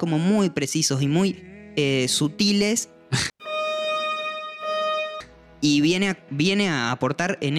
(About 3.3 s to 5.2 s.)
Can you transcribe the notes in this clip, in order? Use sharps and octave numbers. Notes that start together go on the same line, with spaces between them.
D#5
D#5